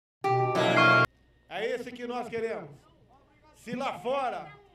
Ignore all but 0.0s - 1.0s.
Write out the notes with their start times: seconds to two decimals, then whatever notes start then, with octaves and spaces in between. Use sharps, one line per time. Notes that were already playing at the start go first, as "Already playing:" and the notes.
0.24 B2 G4
0.55 F2 F#3 A#3 D4 E4
0.77 C#6 F6 C7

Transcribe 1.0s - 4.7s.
É esse que nós queremos. Se lá fora